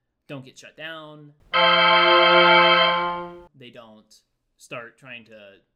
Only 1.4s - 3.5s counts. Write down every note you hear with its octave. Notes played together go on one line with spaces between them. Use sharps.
F3 E5 C6 G6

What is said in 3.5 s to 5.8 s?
They don't start trying to